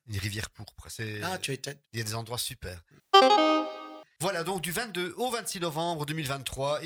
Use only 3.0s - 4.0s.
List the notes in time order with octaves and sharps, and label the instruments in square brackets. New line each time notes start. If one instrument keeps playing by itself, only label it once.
[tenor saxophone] G4
C4
G#4
D#4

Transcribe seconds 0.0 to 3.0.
Une rivière pourpre. Ah, tu étais. il y a des endroits super.